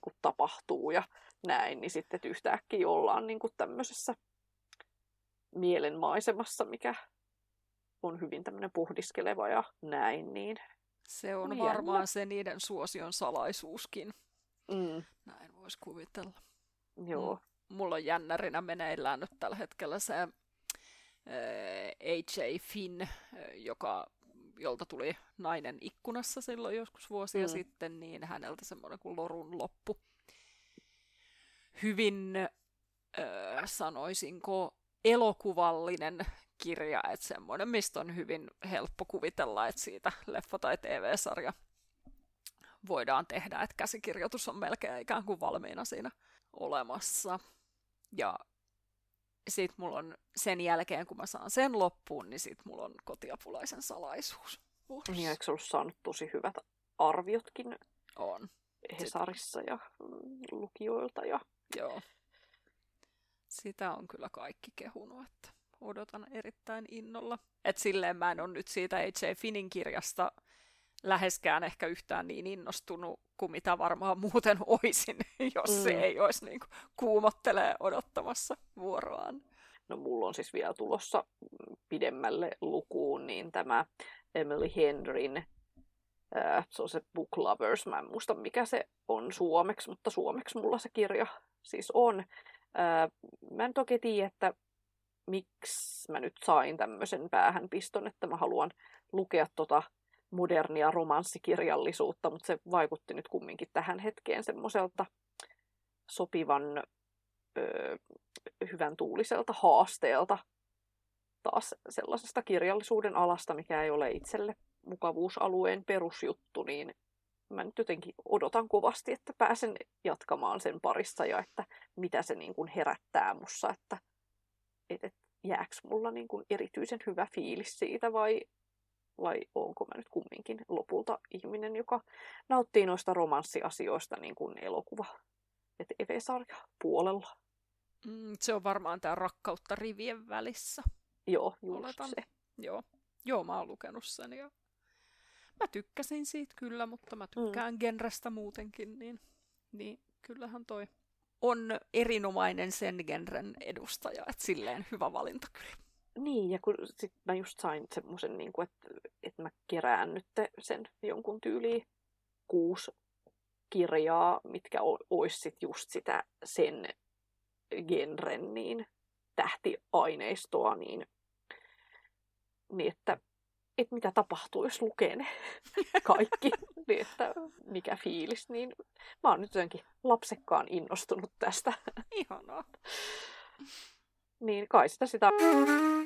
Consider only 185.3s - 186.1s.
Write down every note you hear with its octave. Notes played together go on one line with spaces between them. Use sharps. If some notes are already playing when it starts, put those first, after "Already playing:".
Already playing: G#4
E4
C#4
D4
D#4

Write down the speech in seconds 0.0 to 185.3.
kuin tapahtuu ja näin, niin sitten yhtäkkiä ollaan niin kuin tämmöisessä mielenmaisemassa, mikä on hyvin tämmöinen puhdiskeleva ja näin, niin se on Jännä. varmaan se niiden suosion salaisuuskin. Mm. Näin voisi kuvitella. Joo. Mulla on jännärinä meneillään nyt tällä hetkellä se äh, AJ Finn, äh, joka, jolta tuli nainen ikkunassa silloin joskus vuosia mm. sitten, niin häneltä semmoinen kuin lorun loppu. Hyvin, äh, sanoisinko, elokuvallinen kirja, että semmoinen, mistä on hyvin helppo kuvitella, että siitä leffa- tai TV-sarja voidaan tehdä, että käsikirjoitus on melkein ikään kuin valmiina siinä olemassa. Ja sit mulla on sen jälkeen, kun mä saan sen loppuun, niin sit mulla on kotiapulaisen salaisuus vuorossa. Niin, eikö ollut saanut tosi hyvät arviotkin? On. Hesarissa ja lukijoilta. Ja... Joo. Sitä on kyllä kaikki kehunut, että odotan erittäin innolla. Et silleen mä en ole nyt siitä H.J. Finnin kirjasta läheskään ehkä yhtään niin innostunut kuin mitä varmaan muuten oisin, jos mm. se ei olisi niin kuin kuumottelee odottamassa vuoroaan. No mulla on siis vielä tulossa pidemmälle lukuun niin tämä Emily Henryn, äh, se on se Book Lovers, mä en muista mikä se on suomeksi, mutta suomeksi mulla se kirja siis on. Ää, mä en toki tiedä, että miksi mä nyt sain tämmöisen päähänpiston, että mä haluan lukea tota modernia romanssikirjallisuutta, mutta se vaikutti nyt kumminkin tähän hetkeen semmoiselta sopivan ö, hyvän tuuliselta haasteelta taas sellaisesta kirjallisuuden alasta, mikä ei ole itselle mukavuusalueen perusjuttu, niin mä nyt jotenkin odotan kovasti, että pääsen jatkamaan sen parissa ja että mitä se niin kuin herättää mussa, että et, et, jääkö mulla niin kuin erityisen hyvä fiilis siitä vai, vai onko mä nyt kumminkin lopulta ihminen, joka nauttii noista romanssiasioista niin kuin elokuva ja TV-sarja puolella. Mm, se on varmaan tämä rakkautta rivien välissä. Joo, just Oletan. se. Joo. Joo, mä oon lukenut sen ja mä tykkäsin siitä kyllä, mutta mä tykkään mm. genrestä muutenkin, niin, niin kyllähän toi on erinomainen sen genren edustaja, että silleen hyvä valinta kyllä. Niin, ja kun sit mä just sain semmoisen, niin että, että mä kerään nyt sen jonkun tyyliin kuusi kirjaa, mitkä olisi sit just sitä sen genren niin tähtiaineistoa, niin, niin että, että mitä tapahtuu, jos lukee ne kaikki, niin että mikä fiilis, niin mä oon nyt jotenkin lapsekkaan innostunut tästä. Ihanaa. Niin kai sitä, sitä